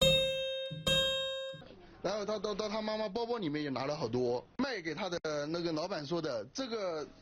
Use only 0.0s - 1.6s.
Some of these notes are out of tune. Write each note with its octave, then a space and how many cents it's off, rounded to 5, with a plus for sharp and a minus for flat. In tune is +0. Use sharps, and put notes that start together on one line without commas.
C5 +25
C5 +35